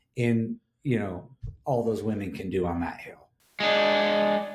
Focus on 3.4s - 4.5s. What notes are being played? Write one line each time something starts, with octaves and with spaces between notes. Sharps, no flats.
G#3 D4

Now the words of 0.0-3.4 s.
and you know all those women can do on that hill.